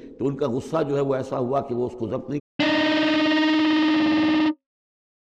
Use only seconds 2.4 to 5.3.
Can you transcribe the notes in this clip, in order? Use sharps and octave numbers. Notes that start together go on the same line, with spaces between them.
D4 D#4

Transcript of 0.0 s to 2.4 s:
تو ان کا غصہ جو ہے وہ ایسا ہوا کہ وہ اس کو ضبط نہیں